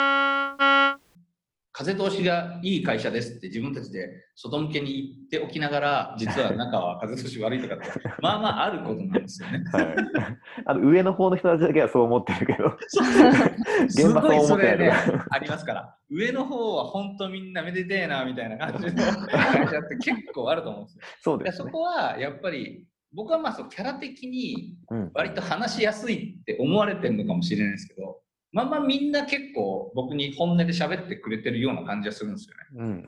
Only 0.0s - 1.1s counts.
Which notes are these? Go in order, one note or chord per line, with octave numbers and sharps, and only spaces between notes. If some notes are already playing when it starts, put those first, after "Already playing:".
Already playing: C#4
C#4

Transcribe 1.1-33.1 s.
風通しがいい会社ですって自分たちで外向けに言っておきながら、実は中は風通し悪いとかって、まあまああることなんですよね。ね。はい。あの上の方の人たちだけはそう思ってるけど、す 現場そう思ってなね、ありますから。上の方は本当みんなめでてえな、みたいな感じの会社って結構あると思うんですよ。そうですね。でそこはやっぱり、僕はまあそうキャラ的にうん。割と話しやすいって思われてるのかもしれないですけど、まあまあみんな結構僕に本音で喋ってくれてるような感じがするんですよね。